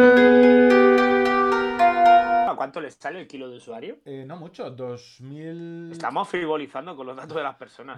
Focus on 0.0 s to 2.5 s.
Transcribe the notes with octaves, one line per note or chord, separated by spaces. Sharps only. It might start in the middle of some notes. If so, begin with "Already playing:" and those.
Already playing: B3
G#4
G#4
G4
G4
G4
A#4
F4
A#4